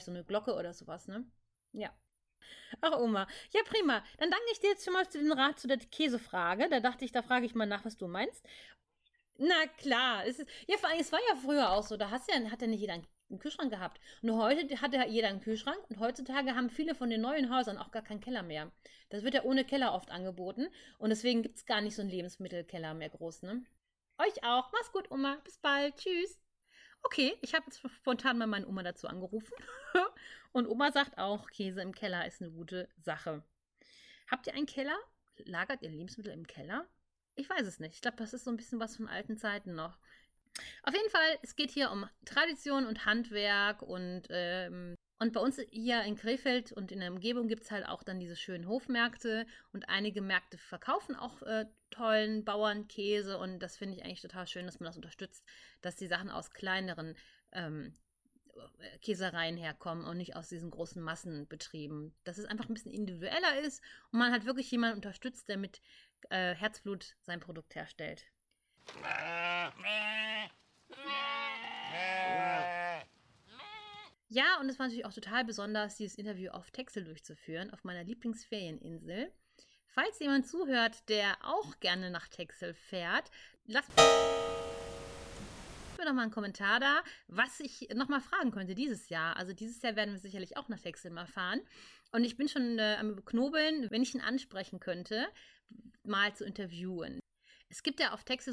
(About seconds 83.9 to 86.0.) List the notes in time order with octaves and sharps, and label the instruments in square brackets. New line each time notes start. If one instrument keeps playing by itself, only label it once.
[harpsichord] C#4 A#4 D#5 E5 G5 G#5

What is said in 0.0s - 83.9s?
so eine Glocke oder sowas, ne? Ja. Ach, Oma. Ja, prima. Dann danke ich dir jetzt schon mal für den Rat zu der Käsefrage. Da dachte ich, da frage ich mal nach, was du meinst. Na klar. Es ist, ja, vor allem, es war ja früher auch so. Da hast ja, hat ja nicht jeder einen Kühlschrank gehabt. Und heute hat ja jeder einen Kühlschrank. Und heutzutage haben viele von den neuen Häusern auch gar keinen Keller mehr. Das wird ja ohne Keller oft angeboten. Und deswegen gibt es gar nicht so einen Lebensmittelkeller mehr groß, ne? Euch auch. Mach's gut, Oma. Bis bald. Tschüss. Okay, ich habe jetzt spontan mal meine Oma dazu angerufen. Und Oma sagt auch, Käse im Keller ist eine gute Sache. Habt ihr einen Keller? Lagert ihr Lebensmittel im Keller? Ich weiß es nicht. Ich glaube, das ist so ein bisschen was von alten Zeiten noch. Auf jeden Fall, es geht hier um Tradition und Handwerk und ähm, und bei uns hier in Krefeld und in der Umgebung gibt es halt auch dann diese schönen Hofmärkte und einige Märkte verkaufen auch äh, tollen Bauernkäse und das finde ich eigentlich total schön, dass man das unterstützt, dass die Sachen aus kleineren ähm, Käsereien herkommen und nicht aus diesen großen Massenbetrieben. Dass es einfach ein bisschen individueller ist und man halt wirklich jemanden unterstützt, der mit äh, Herzblut sein Produkt herstellt. Ja, und es war natürlich auch total besonders, dieses Interview auf Texel durchzuführen, auf meiner Lieblingsferieninsel. Falls jemand zuhört, der auch gerne nach Texel fährt, lasst